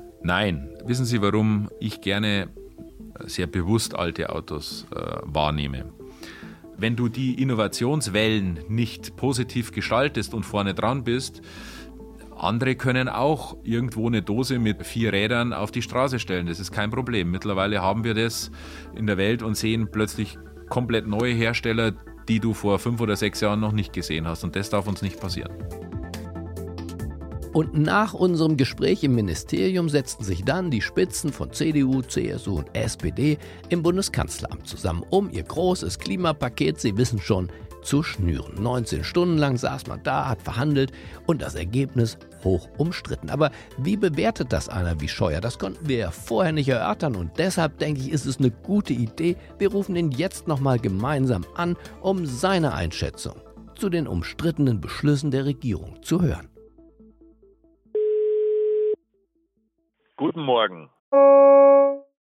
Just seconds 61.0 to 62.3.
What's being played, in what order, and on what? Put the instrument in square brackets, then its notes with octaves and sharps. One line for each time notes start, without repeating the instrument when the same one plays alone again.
[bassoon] C#4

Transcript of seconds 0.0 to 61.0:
Nein. Wissen Sie, warum ich gerne sehr bewusst alte Autos äh, wahrnehme. Wenn du die Innovationswellen nicht positiv gestaltest und vorne dran bist, Andere können auch irgendwo eine Dose mit vier Rädern auf die Straße stellen. Das ist kein Problem. Mittlerweile haben wir das in der Welt und sehen plötzlich komplett neue Hersteller, die du vor fünf oder sechs Jahren noch nicht gesehen hast. Und das darf uns nicht passieren. Und nach unserem Gespräch im Ministerium setzten sich dann die Spitzen von CDU, CSU und SPD im Bundeskanzleramt zusammen, um ihr großes Klimapaket, Sie wissen schon, zu schnüren. 19 Stunden lang saß man da, hat verhandelt und das Ergebnis hoch umstritten. Aber wie bewertet das einer wie Scheuer? Das konnten wir ja vorher nicht erörtern und deshalb denke ich, ist es eine gute Idee. Wir rufen ihn jetzt nochmal gemeinsam an, um seine Einschätzung zu den umstrittenen Beschlüssen der Regierung zu hören. Guten Morgen.